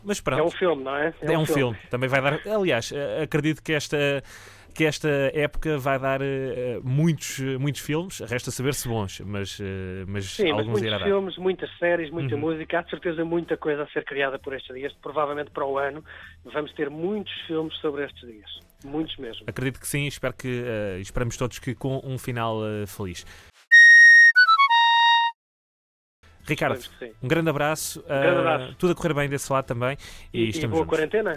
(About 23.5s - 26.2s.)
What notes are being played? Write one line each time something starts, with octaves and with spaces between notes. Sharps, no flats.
A#6
F#6
E6
C#6
A#5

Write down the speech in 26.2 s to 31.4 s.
Ricardo, um grande abraço, grande eh, abraço. tudo a correr bem desse lado também e, E, e estamos boa juntos. quarentena?